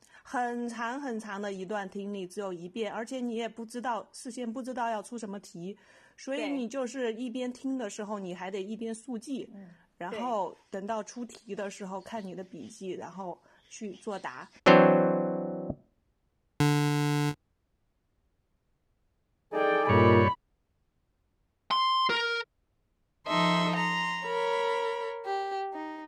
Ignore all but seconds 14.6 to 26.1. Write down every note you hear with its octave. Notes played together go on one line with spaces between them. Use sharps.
E3 F#3 C4 D4 C5 C#5
D3
D#4 G#4 A4 D5 G5
G2 A#2 C#5 B5
C6
A#4
F3 D#4 A4 D#5 E5 C6
A#5 C6
A#4 C#5 B5
G4
D#4